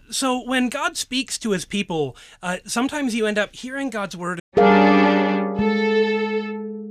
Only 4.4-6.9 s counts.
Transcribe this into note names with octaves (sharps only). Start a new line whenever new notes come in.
G3 C#4 D4 G#4 A#4 F5
G#3 A4